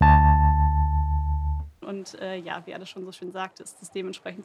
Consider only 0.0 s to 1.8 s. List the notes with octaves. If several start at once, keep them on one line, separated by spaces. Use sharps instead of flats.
D2 A5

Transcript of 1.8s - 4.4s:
und äh, ja, wie Adis schon so schön sagte, ist das dementsprechend